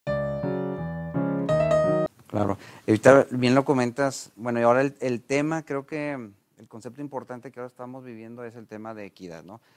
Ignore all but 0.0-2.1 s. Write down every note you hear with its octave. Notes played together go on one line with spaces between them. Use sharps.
C#2 D5
C#3 F#3
E2
C#3 F3 G#3 C#4
D#2 D#5
E5
D#5
D#3 F#3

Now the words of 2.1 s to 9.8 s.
Claro, ahorita bien lo comentas, bueno, y ahora el, tema, creo que el concepto importante que ahora estamos viviendo es el tema de equidad, ¿no?